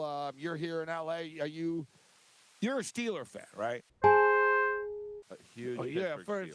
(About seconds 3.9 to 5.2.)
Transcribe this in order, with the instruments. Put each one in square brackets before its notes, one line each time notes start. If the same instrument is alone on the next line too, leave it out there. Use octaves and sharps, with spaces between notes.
[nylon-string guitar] G#4 A5 [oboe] C5 [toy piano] G#5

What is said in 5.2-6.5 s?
A huge Oh, yeah, for, Steeler.